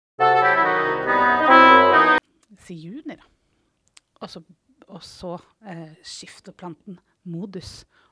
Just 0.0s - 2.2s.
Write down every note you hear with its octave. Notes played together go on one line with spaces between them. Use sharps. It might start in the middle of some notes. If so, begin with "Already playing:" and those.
C3 F#4 A4
A4
F#3 E4 G4
E4
D#3 D#4 F#4
C2
G3 B3 D#4
F#2
D#4
F#2 C4 E4
F#2
E3 B3 D#4